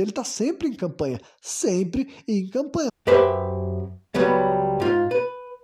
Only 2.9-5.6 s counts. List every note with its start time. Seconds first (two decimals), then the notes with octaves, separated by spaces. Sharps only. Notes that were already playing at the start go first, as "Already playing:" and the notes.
3.07 F#2 G4 B4 C5 E5
4.14 C#2 F#3 G3 B3
4.80 G#2 F4
5.11 B4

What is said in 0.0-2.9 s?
Ele está sempre em campanha. Sempre em campanha.